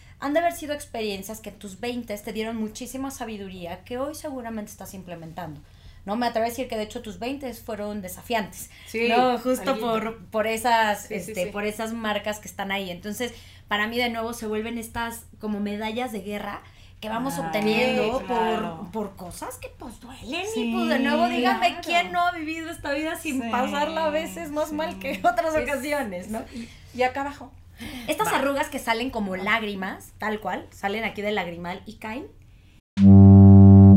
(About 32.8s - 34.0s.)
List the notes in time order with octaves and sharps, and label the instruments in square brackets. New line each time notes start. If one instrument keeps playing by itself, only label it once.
[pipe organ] G2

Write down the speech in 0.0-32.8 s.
han de haber sido experiencias que en tus 20 te dieron muchísima sabiduría que hoy seguramente estás implementando. No me atrevo a decir que de hecho tus 20 fueron desafiantes. Sí, no, justo por, por esas, sí, este, sí. por esas marcas que están ahí. Entonces, para mí de nuevo se vuelven estas como medallas de guerra que vamos Ah, obteniendo claro. por, por cosas que pues duelen Sí, y pues de nuevo díganme claro. quién no ha vivido esta vida sin Sí, pasarla a veces más sí. mal que otras ocasiones, ¿no? Y acá abajo. Estas arrugas que salen como lágrimas, tal cual, salen aquí del lagrimal y caen.